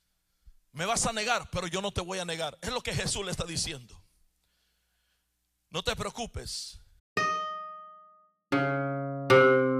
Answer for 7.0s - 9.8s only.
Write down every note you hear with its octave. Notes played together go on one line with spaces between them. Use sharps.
D#5
C#3
C3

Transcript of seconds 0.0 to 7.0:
Me vas a negar, pero yo no te voy a negar. Es lo que Jesús le está diciendo. No te preocupes.